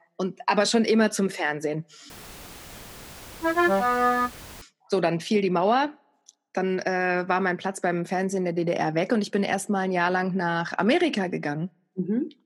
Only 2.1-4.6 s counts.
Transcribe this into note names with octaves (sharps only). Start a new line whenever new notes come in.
E4
F4
G3
B3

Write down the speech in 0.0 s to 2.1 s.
und aber schon immer zum Fernsehen.